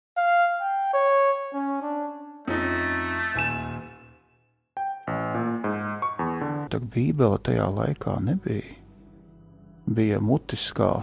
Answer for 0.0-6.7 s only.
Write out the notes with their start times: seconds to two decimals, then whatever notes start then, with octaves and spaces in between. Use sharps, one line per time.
0.17 F5
0.60 G5
0.93 C#5
1.53 C#4
1.82 D4
2.48 F2 A3 C#4 D#4
3.35 D#1 G#5 E7
4.77 G5
5.07 A1
5.34 A#2
5.64 G#2
6.02 C#6
6.19 E2
6.41 D3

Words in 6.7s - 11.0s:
tā bībele tajā laikā nebija. Bija mutiskā